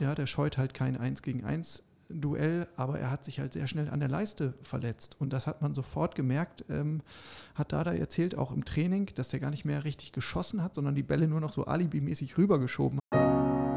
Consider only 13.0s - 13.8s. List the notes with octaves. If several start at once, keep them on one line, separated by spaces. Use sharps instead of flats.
C#2 B2 F#3 C#4 D#5